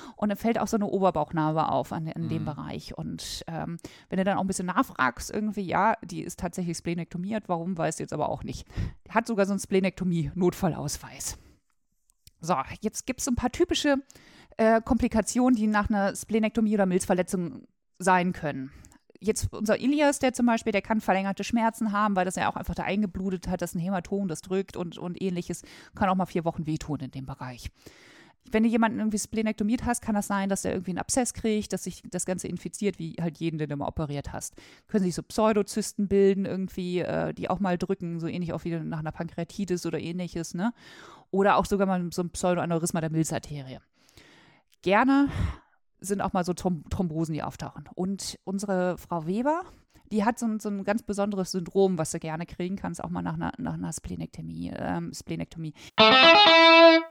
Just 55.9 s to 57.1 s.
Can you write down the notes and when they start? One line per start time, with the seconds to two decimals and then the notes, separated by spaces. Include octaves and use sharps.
56.00 A3
56.11 C4
56.23 E4
56.35 G#4
56.46 E4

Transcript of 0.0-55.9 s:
und dann fällt auch so eine Oberbauchnarbe auf an, in dem Mhm. Bereich. Und ähm, wenn du dann auch ein bisschen nachfragst, irgendwie, ja, die ist tatsächlich splenektomiert, warum, weißt du jetzt aber auch nicht. Hat sogar so einen Splenektomie-Notfallausweis. So, jetzt gibt es ein paar typische äh, Komplikationen, die nach einer Splenektomie oder Milzverletzung sein können. Jetzt unser Ilias, der zum Beispiel, der kann verlängerte Schmerzen haben, weil das ja auch einfach da eingeblutet hat, das ist ein Hämatom, das drückt und, und ähnliches, kann auch mal vier Wochen wehtun in dem Bereich. Wenn du jemanden irgendwie splenektomiert hast, kann das sein, dass er irgendwie einen Abszess kriegt, dass sich das Ganze infiziert, wie halt jeden, den du mal operiert hast. Können sich so Pseudozysten bilden irgendwie, äh, die auch mal drücken, so ähnlich auch wie nach einer Pankreatitis oder ähnliches, ne? Oder auch sogar mal so ein Pseudoaneurysma der Milzarterie. Gerne sind auch mal so Throm Thrombosen, die auftauchen. Und unsere Frau Weber, die hat so ein, so ein ganz besonderes Syndrom, was du gerne kriegen kannst, auch mal nach einer, nach einer Splenektomie, ähm, Splenektomie.